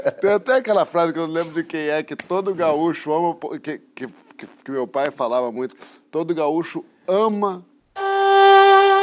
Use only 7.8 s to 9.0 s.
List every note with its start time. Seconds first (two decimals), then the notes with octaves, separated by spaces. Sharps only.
8.02 G4